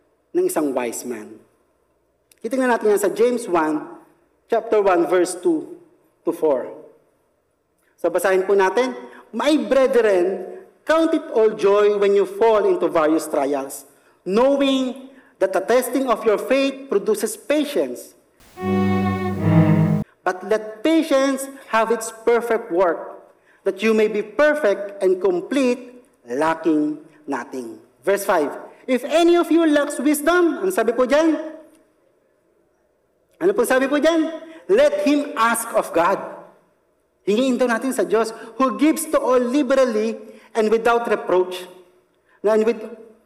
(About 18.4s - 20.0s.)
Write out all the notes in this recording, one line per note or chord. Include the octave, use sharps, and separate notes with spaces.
G2 F#4
G#2 D#3 E3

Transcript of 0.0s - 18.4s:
ng isang wise man? Titingnan natin yan sa James 1, chapter 1, verse 2 to 4. So basahin po natin, My brethren, Count it all joy when you fall into various trials, knowing that the testing of your faith produces patience.